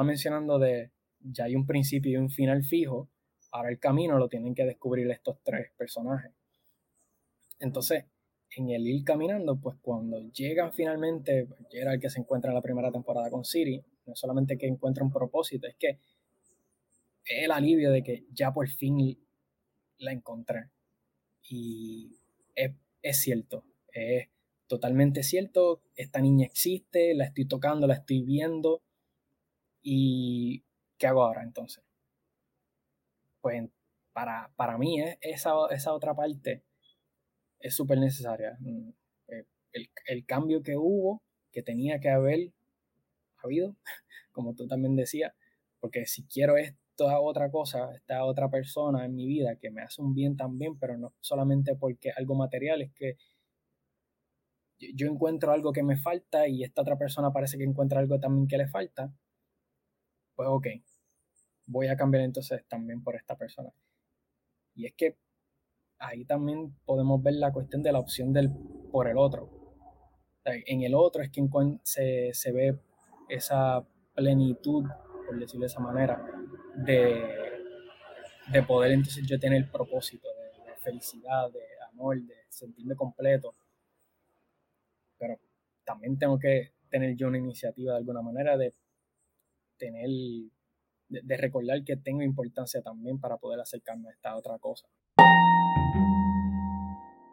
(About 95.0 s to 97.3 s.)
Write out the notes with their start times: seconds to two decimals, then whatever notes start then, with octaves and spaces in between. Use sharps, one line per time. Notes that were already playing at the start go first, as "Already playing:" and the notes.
95.19 F3 A#5
95.76 E2 C#3 E3
95.93 E2 F#3 G3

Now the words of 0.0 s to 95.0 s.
mencionando de ya hay un principio y un final fijo, ahora el camino lo tienen que descubrir estos tres personajes. Entonces, en el ir caminando, pues cuando llegan finalmente, era el que se encuentra en la primera temporada con Siri, no solamente que encuentra un propósito, es que el alivio de que ya por fin la encontré. Y es, es cierto, es totalmente cierto, esta niña existe, la estoy tocando, la estoy viendo y ¿qué hago ahora entonces? Pues para, para mí eh, esa, esa otra parte es súper necesaria. Mm, eh, el, cambio que hubo, que tenía que haber habido, como tú también decías, porque si quiero esta otra cosa, esta otra persona en mi vida que me hace un bien también, pero no solamente porque algo material, es que yo encuentro algo que me falta y esta otra persona parece que encuentra algo también que le falta, pues ok, voy a cambiar entonces también por esta persona. Y es que ahí también podemos ver la cuestión de la opción del por el otro. En el otro es que se, se ve esa plenitud, por decirlo de esa manera, de, de poder entonces yo tener propósito, de, de, felicidad, de amor, de sentirme completo. También tengo que tener yo una iniciativa de alguna manera de tener de, recordar que tengo importancia también para poder acercarme a esta otra cosa,